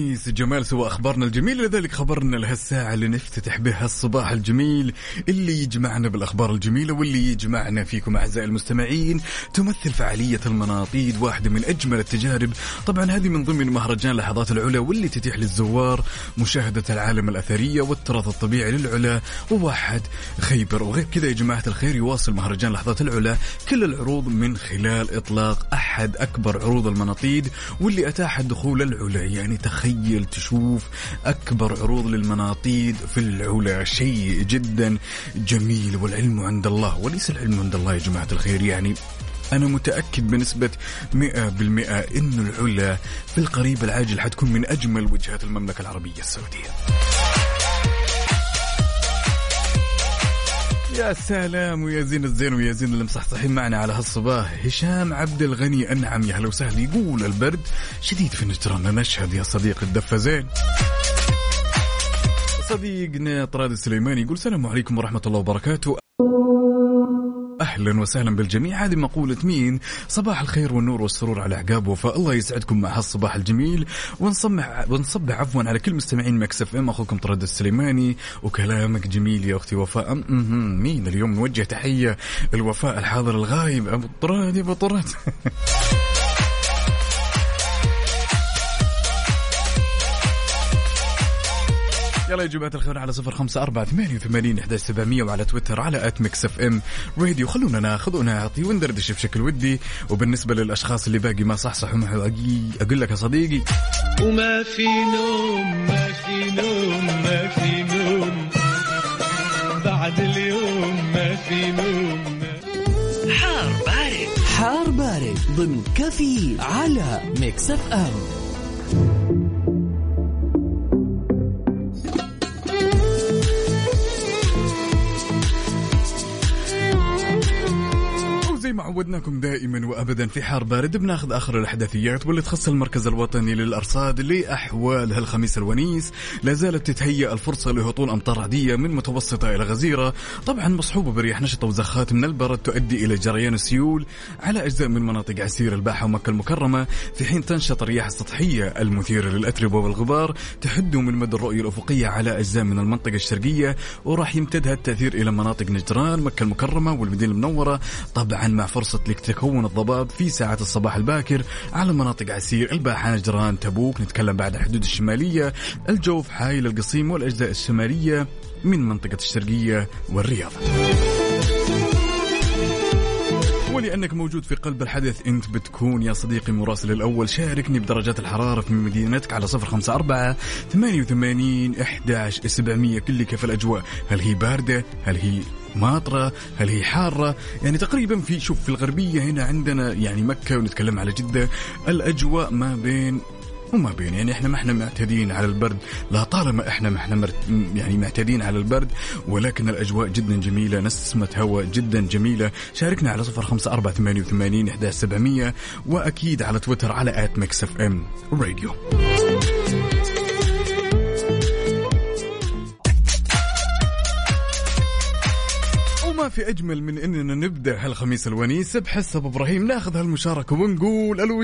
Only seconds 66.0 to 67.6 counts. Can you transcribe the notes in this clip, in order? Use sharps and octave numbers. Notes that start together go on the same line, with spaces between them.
B3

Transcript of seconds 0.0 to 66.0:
يزيد هالخميس جمال سوى أخبارنا الجميله لذلك خبرنا لهالساعه اللي نفتتح بها الصباح الجميل اللي يجمعنا بالأخبار الجميلة واللي يجمعنا فيكم أعزائي المستمعين. تمثل فعالية المناطيد واحدة من أجمل التجارب. طبعا هذه من ضمن مهرجان لحظات العلا واللي تتيح للزوار مشاهدة العالم الأثرية والتراث الطبيعي للعلا وواحد خيبر. وغير كذا يا جماعة الخير يواصل مهرجان لحظات العلا كل العروض من خلال إطلاق أحد أكبر عروض المناطيد واللي أتاح دخول العلا يعني تخيل تشوف أكبر عروض للمناطيد في العلا شيء جدا جميل والعلم عند الله وليس العلم عند الله يا جماعة الخير يعني أنا متأكد بنسبة 100% إنه العلا في القريب العاجل حتكون من أجمل وجهات المملكة العربية السعودية. يا سلام ويا زين الزين ويا زين اللي مصحصحين معنا على هالصباح. هشام عبد الغني أنعم يا هلا وسهلا يقول البرد شديد في نجران نشهد يا صديق الدفة زين. صديقنا طراد السليماني يقول السلام عليكم ورحمة الله وبركاته.